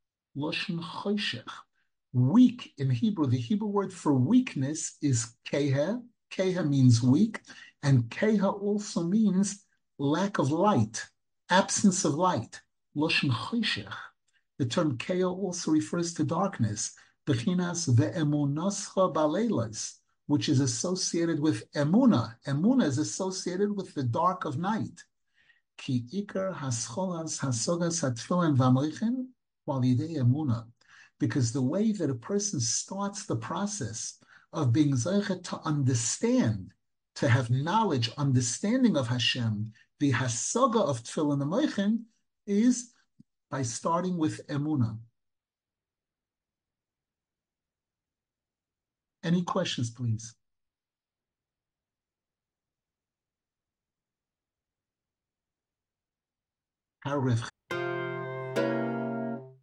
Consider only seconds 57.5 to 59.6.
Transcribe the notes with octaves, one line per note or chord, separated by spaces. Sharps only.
C3 F3 C5
A#3 C#4 E4 B4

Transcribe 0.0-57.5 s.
Loshen Choshech. Weak in Hebrew, the Hebrew word for weakness is keha. Keha means weak, and keha also means lack of light, absence of light. Loshen Choshech. The term keo also refers to darkness, bechinas ve'emunascha baleilas, which is associated with emuna. Emuna is associated with the dark of night. Ki ikar hascholas hasogas hatfilan v'amoichin walidei emuna. Because the way that a person starts the process of being zeichet to understand, to have knowledge, understanding of Hashem, the hasoga of tefillin amoichin, is by starting with emuna. Any questions, please? Paragraph